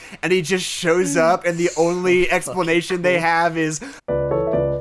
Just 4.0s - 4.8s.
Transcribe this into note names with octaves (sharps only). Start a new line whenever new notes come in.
C#2 B4 D5
E3 A4 C#5
E5
C#2 B4 D5